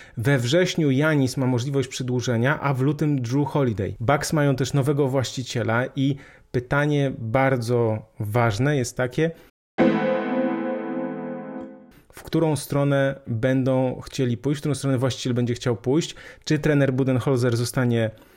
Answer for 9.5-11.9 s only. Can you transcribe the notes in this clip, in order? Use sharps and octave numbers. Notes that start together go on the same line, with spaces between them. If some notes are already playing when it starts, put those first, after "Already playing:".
E3 G#3 A3 B3 C4